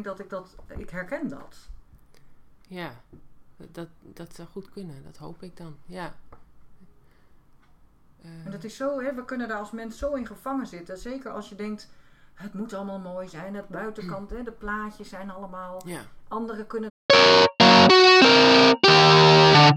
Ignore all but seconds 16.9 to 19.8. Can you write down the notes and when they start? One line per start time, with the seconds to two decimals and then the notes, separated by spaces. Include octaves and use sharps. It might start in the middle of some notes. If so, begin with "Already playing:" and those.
17.10 A#4 C#5
17.61 F#3 A#3
17.90 F#4
18.22 C4 A#4
18.84 D#3 G4
19.54 D3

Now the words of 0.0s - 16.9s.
dat ik dat, ik herken dat. Ja, dat, dat zou goed kunnen. Dat hoop ik dan. Ja. Eh, En dat is zo, hè, we kunnen daar als mens zo in gevangen zitten. Zeker als je denkt, het moet allemaal mooi zijn. Het buitenkant, hè, de plaatjes zijn allemaal ja, Anderen kunnen